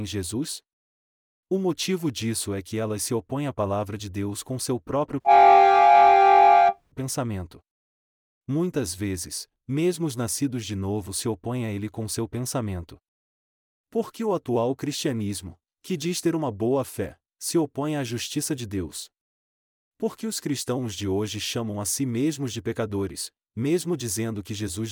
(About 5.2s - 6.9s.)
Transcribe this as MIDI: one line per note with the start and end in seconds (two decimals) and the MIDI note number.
5.28 6.68 67
5.28 6.68 77
5.28 6.68 79
5.28 6.68 80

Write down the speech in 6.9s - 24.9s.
pensamento. Muitas vezes, mesmo os nascidos de novo se opõem a ele com seu pensamento. Porque o atual cristianismo, que diz ter uma boa fé, se opõe à justiça de Deus. Porque os cristãos de hoje chamam a si mesmos de pecadores, mesmo dizendo que Jesus